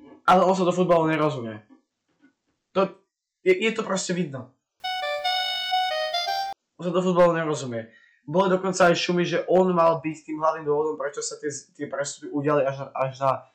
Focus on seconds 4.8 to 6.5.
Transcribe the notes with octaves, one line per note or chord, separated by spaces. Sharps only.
F#5
D5
F#5
F#5
D#5
F5
G5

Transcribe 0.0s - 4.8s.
Ale on sa do futbalu nerozumie. To, je, je to proste vidno.